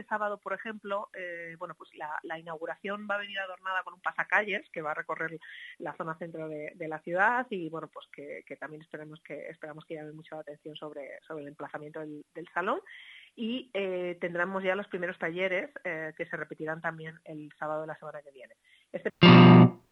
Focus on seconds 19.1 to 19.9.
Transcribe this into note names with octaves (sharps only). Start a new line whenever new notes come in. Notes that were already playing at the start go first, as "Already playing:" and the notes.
B2 F3 G3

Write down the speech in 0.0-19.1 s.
sábado, por ejemplo, eh, bueno, pues la, inauguración va a venir adornada con un pasacalles que va a recorrer la zona centro de, la ciudad y bueno, pues que, también esperemos que esperamos que llame mucho la atención sobre, sobre el emplazamiento del, salón. Y tendremos ya los primeros talleres que se repetirán también el sábado de la semana que viene. Este